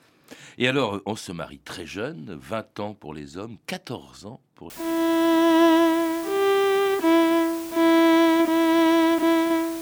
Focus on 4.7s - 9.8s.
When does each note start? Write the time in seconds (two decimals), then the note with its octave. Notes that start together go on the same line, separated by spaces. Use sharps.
4.83 E4
6.28 G4
7.02 E4
7.74 E4
8.47 E4
9.20 E4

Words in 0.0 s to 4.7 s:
Et alors, on se marie très jeune, 20 ans pour les hommes, 14 ans pour